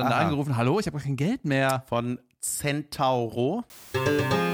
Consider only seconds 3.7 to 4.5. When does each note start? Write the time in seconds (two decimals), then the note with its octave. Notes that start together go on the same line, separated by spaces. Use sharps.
3.94 C3
4.06 D3
4.19 C3
4.31 F3 G#3